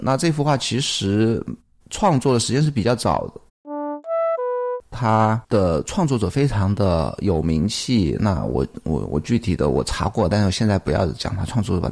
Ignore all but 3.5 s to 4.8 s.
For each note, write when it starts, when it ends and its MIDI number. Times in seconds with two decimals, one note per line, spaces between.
3.67 3.96 62
4.07 4.36 76
4.38 4.76 71